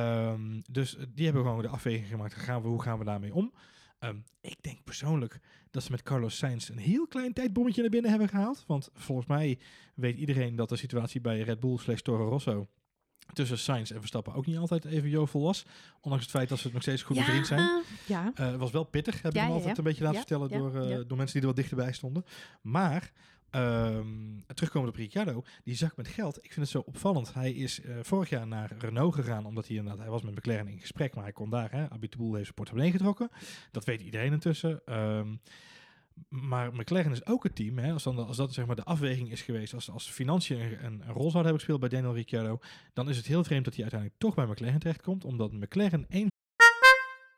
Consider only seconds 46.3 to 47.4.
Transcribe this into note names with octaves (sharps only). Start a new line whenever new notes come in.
A#4
C5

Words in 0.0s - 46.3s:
Um, dus die hebben gewoon de afweging gemaakt. Gaan we, hoe gaan we daarmee om? Um, ik denk persoonlijk dat ze met Carlos Sainz een heel klein tijdbommetje naar binnen hebben gehaald. Want volgens mij weet iedereen dat de situatie bij Red Bull slash Toro Rosso tussen Sainz en Verstappen ook niet altijd even jovel was. Ondanks het feit dat ze nog steeds goede ja, vriend zijn. Ja. Uh, was wel pittig, heb ik Ja, me ja, altijd ja. een beetje laten Ja, vertellen ja, door, uh, ja. door mensen die er wat dichterbij stonden. Maar Um, terugkomend op Ricciardo, die zak met geld. Ik vind het zo opvallend. Hij is uh, vorig jaar naar Renault gegaan, omdat hij inderdaad, hij was met McLaren in gesprek, maar hij kon daar, hè, heeft zijn portemonnee getrokken. Dat weet iedereen intussen. Um, maar McLaren is ook het team, hè, als, dan, als dat zeg maar de afweging is geweest, als, als financiën een, een, rol zouden hebben gespeeld bij Daniel Ricciardo, dan is het heel vreemd dat hij uiteindelijk toch bij McLaren terechtkomt, omdat McLaren een